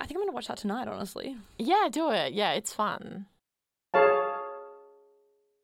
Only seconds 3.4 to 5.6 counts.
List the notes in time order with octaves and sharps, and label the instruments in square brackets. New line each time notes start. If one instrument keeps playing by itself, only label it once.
[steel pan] G#4 C#5 F5 A5